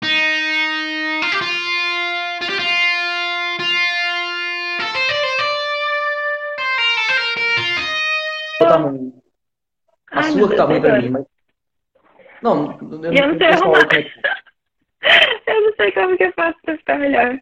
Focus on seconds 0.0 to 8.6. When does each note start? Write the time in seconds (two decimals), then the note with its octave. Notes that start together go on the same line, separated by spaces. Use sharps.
0.03 D#4
1.22 F4
1.32 G4
1.41 F4
2.41 F4
2.50 G4
2.59 F4
3.60 F4
4.79 A4
4.95 C5
5.09 D5
5.23 C5
5.39 D5
6.58 C5
6.78 A#4
6.97 A4
7.09 C5
7.18 A#4
7.37 A#4
7.57 F4
7.77 D#5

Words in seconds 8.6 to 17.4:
Sua tá ruim. A Ai, sua que tá ruim pra mim, mas. Não, eu, eu não sei arrumar. eu não sei como que eu faço pra ficar melhor.